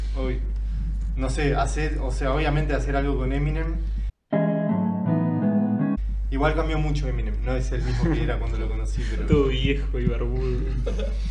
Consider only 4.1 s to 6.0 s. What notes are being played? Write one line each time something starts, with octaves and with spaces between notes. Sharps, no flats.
E3 G#3 C#4 G#4 D#5
G#2 F#3 A3
A2 E3 B3 D#4
A2 G#3 B3
D#3 G#3 C#4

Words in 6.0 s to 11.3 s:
Igual cambió mucho Eminem, no es el mismo que era cuando lo conocí, pero. Todo viejo y barbudo.